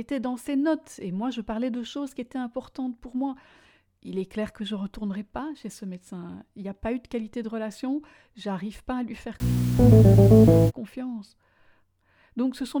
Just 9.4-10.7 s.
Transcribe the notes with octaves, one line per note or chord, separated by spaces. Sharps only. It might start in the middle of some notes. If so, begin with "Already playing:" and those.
Already playing: B1 B2
A1 A2 B3
A3
G3
G3
A3
E3